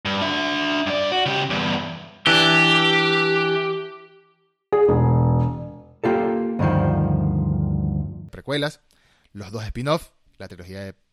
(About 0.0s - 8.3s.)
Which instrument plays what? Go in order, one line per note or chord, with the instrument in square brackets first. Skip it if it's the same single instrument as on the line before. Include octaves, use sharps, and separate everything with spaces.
[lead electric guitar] G2
D4 E5
G2 D5
F#4
C#3 G4
E2 G2
[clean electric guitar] E3 D4 [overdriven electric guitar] G4
[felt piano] G#4
E1
[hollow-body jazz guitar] A#3 F4 G4 A4
D2 G2 B2 D#3 F3